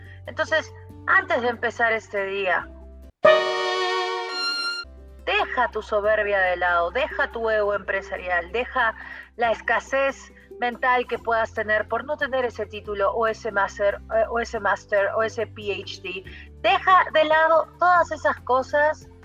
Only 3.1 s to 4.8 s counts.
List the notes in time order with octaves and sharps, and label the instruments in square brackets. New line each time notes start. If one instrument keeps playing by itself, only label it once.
[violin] F#4 A#4 [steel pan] D5 D#5
[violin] F6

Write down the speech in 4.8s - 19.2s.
Deja tu soberbia de lado, deja tu ego empresarial, deja la escasez mental que puedas tener por no tener ese título o ese máster eh, o ese o ese PhD. Deja de lado todas esas cosas